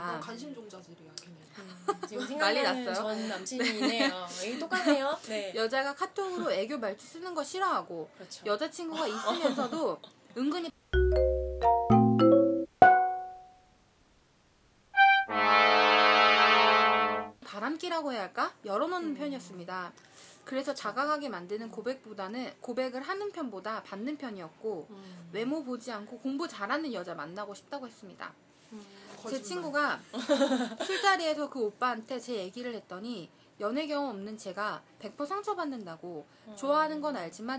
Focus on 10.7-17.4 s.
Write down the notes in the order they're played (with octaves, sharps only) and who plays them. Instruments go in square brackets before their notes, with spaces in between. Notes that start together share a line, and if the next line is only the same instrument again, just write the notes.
[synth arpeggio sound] C2 [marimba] F#4
[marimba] C5 D#5
A#4 F5 A#5
[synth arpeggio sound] A#2 A3 F#4 [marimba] C4 G5 D#6
[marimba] E4 C5
[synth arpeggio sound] C#5
[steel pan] F#5
[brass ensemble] G5
G#2 A3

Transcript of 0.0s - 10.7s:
약간 관심 종자들이야 걔네. 지금 난리 났어요? 전 남친이네요. 이 똑같네요. 네. 여자가 카톡으로 애교 말투 쓰는 거 싫어하고 그렇죠. 여자친구가 있으면서도 은근히